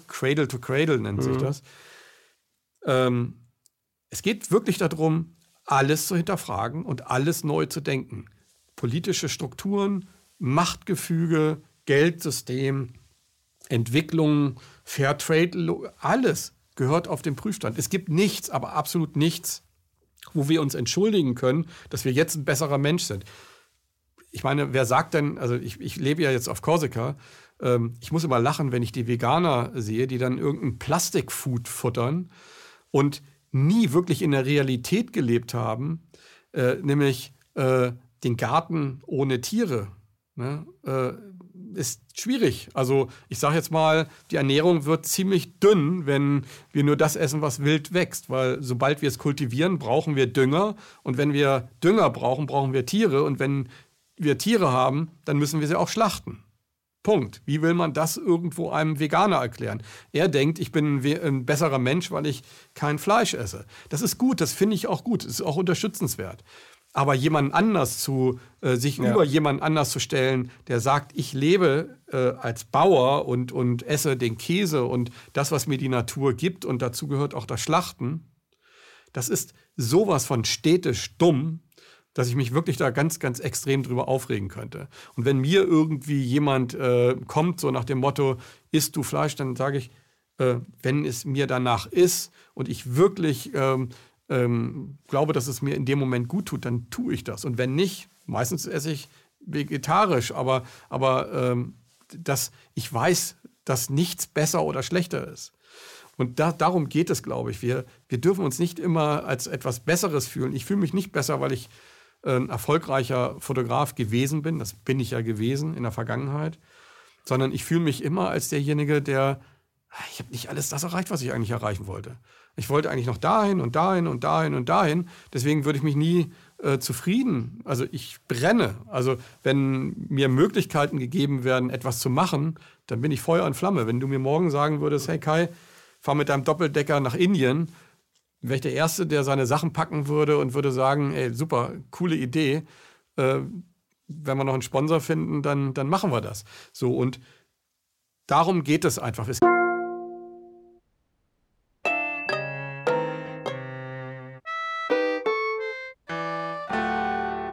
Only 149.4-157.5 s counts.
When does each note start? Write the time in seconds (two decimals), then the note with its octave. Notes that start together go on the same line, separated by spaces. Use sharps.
149.42 F4
151.85 E3 D4 E5 F5 E7
152.29 C#3 G3 D#5 G#6
152.87 D#3 E3 A3 C4 B4 A#5
153.46 C3 C5 C#5
154.47 E5
154.90 D#4 G4 B4
155.26 A4 C#6
155.60 C5
156.09 E3 D5
156.69 D1 A3 F4 G4 F#5